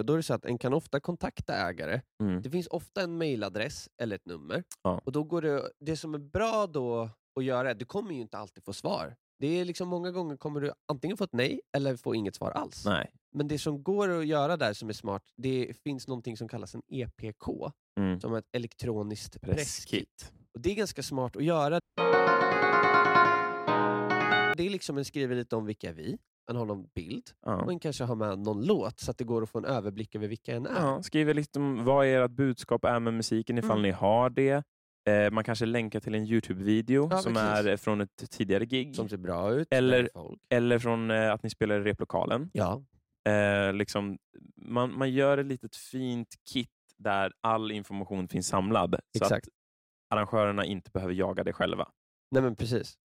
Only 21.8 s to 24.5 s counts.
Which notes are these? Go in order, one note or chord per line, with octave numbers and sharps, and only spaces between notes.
F3 A#3 C#4 D#5
F#4
F4
F#4
G#4
F#4
F4
F#4
F4
F#4
F4
F4
B2 G#3 D#4
F#4
G#4
F#5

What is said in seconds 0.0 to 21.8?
Och då är det så att en kan ofta kontakta ägare. Mm. Det finns ofta en mailadress eller ett nummer. Ja. Och då går det, det som är bra då att göra, är- du kommer ju inte alltid få svar. Det är liksom Många gånger kommer du antingen få ett nej eller få inget svar alls. Nej. Men det som går att göra där som är smart, det finns någonting som kallas en EPK, Mm. som är ett elektroniskt presskit. Presskit. Och Det är ganska smart att göra.